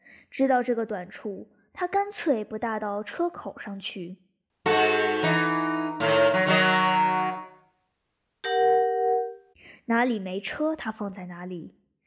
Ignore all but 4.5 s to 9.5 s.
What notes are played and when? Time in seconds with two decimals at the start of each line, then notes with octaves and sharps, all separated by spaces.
4.66 G#2 F#4 A4
5.23 E3 D#4
6.00 A2 D#3
6.34 F#3
6.46 D#3 F#3 D#5
8.44 G4 A#4 F#5